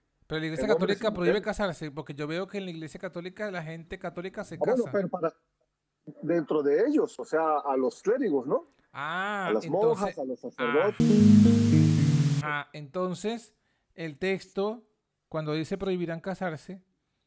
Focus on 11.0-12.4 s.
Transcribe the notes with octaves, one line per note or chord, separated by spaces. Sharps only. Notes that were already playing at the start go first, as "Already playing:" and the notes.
Already playing: D#3 A#3
G#3
G#2
G#2 A#3
D#3
C#3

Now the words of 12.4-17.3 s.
ajá, entonces el texto, cuando dice prohibirán casarse,